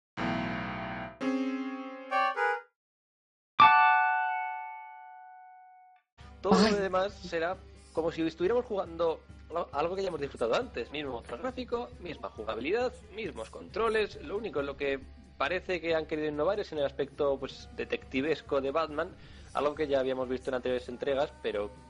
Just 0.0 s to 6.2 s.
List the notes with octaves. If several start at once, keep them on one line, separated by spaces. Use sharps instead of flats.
B1 E2 A2
C4 C#4 G#4
C#5 D5 G5
G#4 A#4 B4
F#5 A5 D6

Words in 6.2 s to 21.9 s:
Todo lo demás será como si estuviéramos jugando algo que ya hemos disfrutado antes. Mismo motor gráfico, misma jugabilidad, mismos controles. Lo único en lo que parece que han querido innovar es en el aspecto pues detectivesco de Batman, algo que ya habíamos visto en anteriores entregas, pero